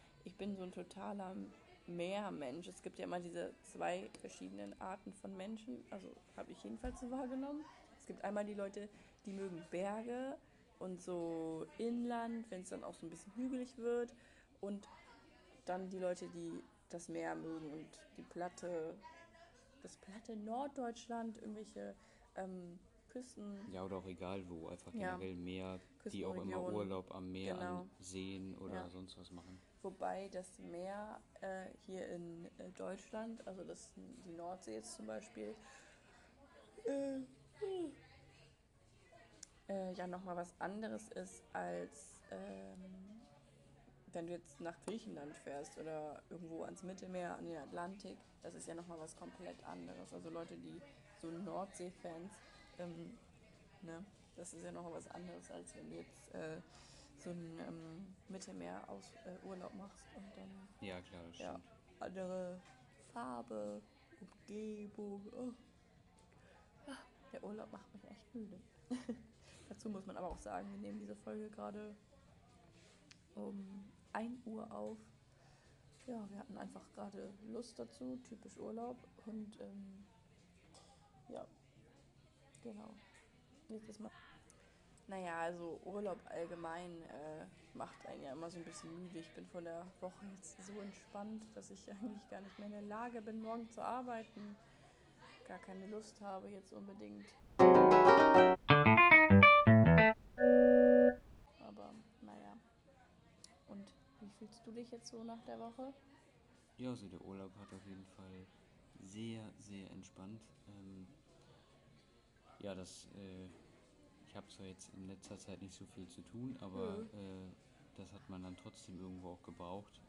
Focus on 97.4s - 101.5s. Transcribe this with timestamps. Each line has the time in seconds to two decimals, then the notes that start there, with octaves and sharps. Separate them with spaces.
97.59 C3 F#3 G#3
97.74 D#3 B3
97.91 G#4 B4 C#5 E5
98.05 C#4 G4 A#4
98.17 D#4 A#4
98.34 F#3 E5 G5
98.70 D3
98.86 A2
98.97 F4
99.11 D#4
99.30 G2
99.43 D5
99.67 A2
99.86 E2
99.98 A3
100.39 B3 B4 C#5 D5